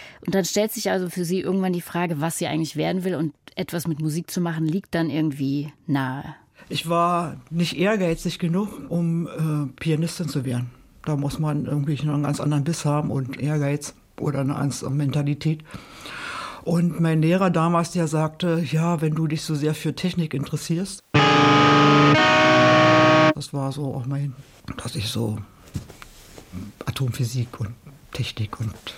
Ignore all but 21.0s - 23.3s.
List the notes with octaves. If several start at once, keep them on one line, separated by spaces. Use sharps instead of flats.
D3 G#4
D#4 F#4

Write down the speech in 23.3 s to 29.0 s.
das war so auch mein, dass ich so Atomphysik und Technik und